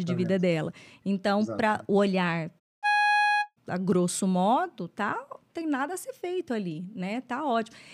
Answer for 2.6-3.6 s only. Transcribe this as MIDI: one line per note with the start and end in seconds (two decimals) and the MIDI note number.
2.84 3.41 80